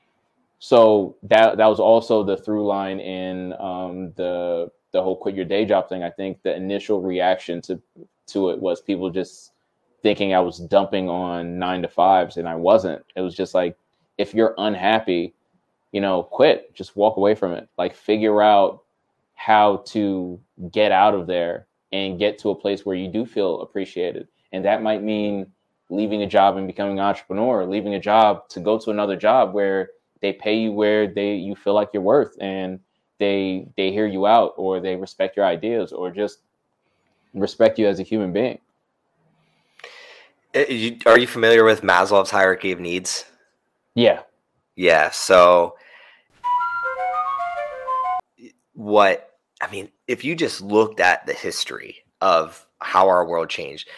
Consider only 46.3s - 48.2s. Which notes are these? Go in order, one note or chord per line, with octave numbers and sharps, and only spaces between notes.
B5
F6
C5
F#5
D#6
C#6
F5
D5
C5
C6
F#5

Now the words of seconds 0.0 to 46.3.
So that that was also the through line in um, the the whole quit your day job thing. I think the initial reaction to to it was people just thinking I was dumping on nine to fives, and I wasn't. It was just like if you're unhappy, you know, quit. Just walk away from it. Like figure out how to get out of there and get to a place where you do feel appreciated. And that might mean leaving a job and becoming an entrepreneur, leaving a job to go to another job where they pay you where they you feel like you're worth and they they hear you out or they respect your ideas or just respect you as a human being. Eh, you- Are you familiar with Maslow's hierarchy of needs? Yeah. Yeah. So,